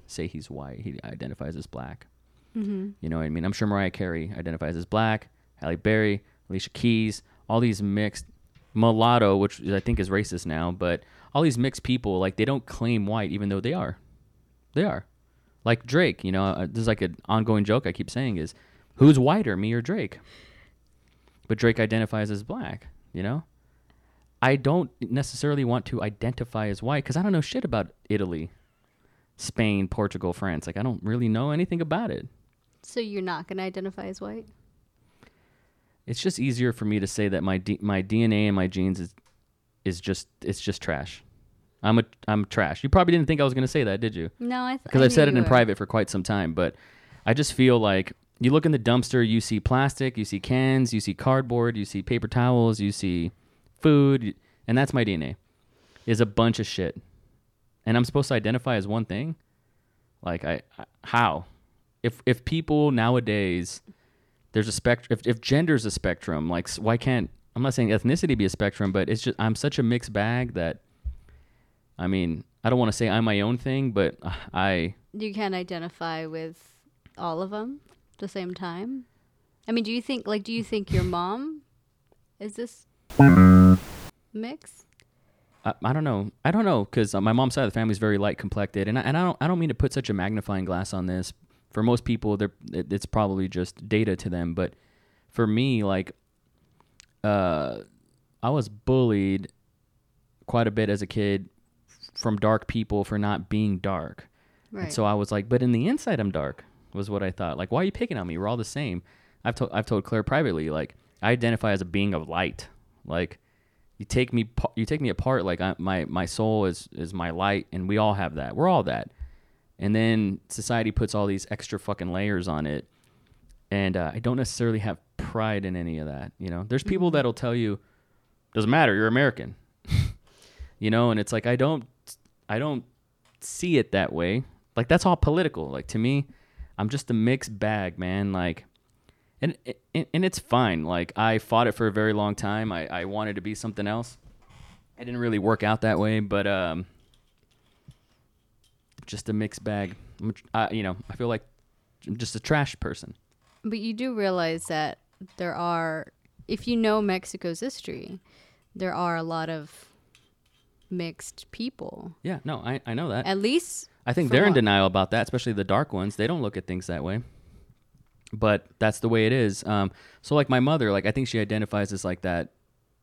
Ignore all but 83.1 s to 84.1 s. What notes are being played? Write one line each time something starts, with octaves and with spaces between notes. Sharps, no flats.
C#3
F2
F#2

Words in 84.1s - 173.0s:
mix? I, I don't know. I don't know because my mom's side of the family is very light complected, and I, and I don't I don't mean to put such a magnifying glass on this. For most people, they're it, it's probably just data to them, but for me, like, uh, I was bullied quite a bit as a kid from dark people for not being dark. Right. And so I was like, but in the inside, I'm dark. Was what I thought. Like, why are you picking on me? We're all the same. I've told I've told Claire privately, like, I identify as a being of light. Like, you take me you take me apart. Like, I, my my soul is is my light, and we all have that. We're all that. And then society puts all these extra fucking layers on it, and uh, I don't necessarily have pride in any of that. You know, there's people that'll tell you, doesn't matter, you're American. you know, and it's like I don't I don't see it that way. Like that's all political. Like to me, I'm just a mixed bag, man. Like, and and, and it's fine. Like I fought it for a very long time. I, I wanted to be something else. It didn't really work out that way, but um, just a mixed bag. I'm, I, you know, I feel like I'm just a trash person. But you do realize that there are, if you know Mexico's history, there are a lot of mixed people. Yeah, no, I, I know that. At least I think they're in denial about that, especially the dark ones. They don't look at things that way. But that's the way it is. Um, so like my mother, like I think she identifies as like that